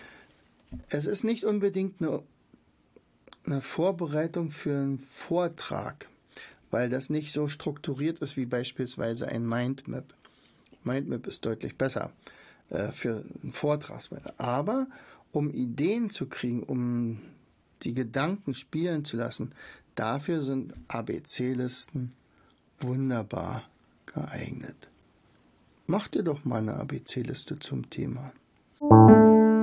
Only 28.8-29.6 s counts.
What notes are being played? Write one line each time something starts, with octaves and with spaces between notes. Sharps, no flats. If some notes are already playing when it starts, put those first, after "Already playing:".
Already playing: D4
A2
A3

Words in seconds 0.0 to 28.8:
Es ist nicht unbedingt eine, eine Vorbereitung für einen Vortrag weil das nicht so strukturiert ist wie beispielsweise ein Mindmap. Mindmap ist deutlich besser äh, für einen Vortrag. Aber um Ideen zu kriegen, um die Gedanken spielen zu lassen, dafür sind ABC-Listen wunderbar geeignet. Mach dir doch mal eine ABC-Liste zum Thema.